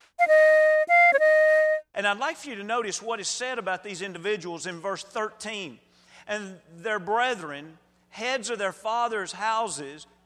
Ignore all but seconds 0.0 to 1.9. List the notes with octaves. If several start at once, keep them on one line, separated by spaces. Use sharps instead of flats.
F5
D#5
F5
C#5
D#5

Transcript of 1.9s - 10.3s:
And I'd like for you to notice what is said about these individuals in verse 13. And their brethren, heads of their fathers' houses